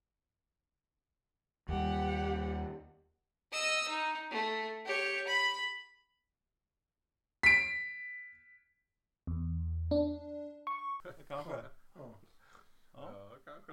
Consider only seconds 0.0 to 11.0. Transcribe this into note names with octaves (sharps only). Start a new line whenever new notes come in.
D#2 G3 G4 F#5
D#5 E6
D#4
A3
G4 C#5
B5
B6 D7
E2
D4
C#6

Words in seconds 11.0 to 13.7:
det kanske. ja. Ja, Ja, kanske.